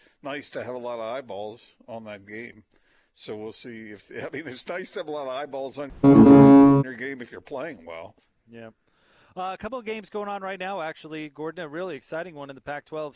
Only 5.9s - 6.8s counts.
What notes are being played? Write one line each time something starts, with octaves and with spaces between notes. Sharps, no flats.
C#3
A2
C#3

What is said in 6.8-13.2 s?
your game if you're playing well. Yeah. Uh, a couple of games going on right now, actually. Gordon, a really exciting one in the Pac 12.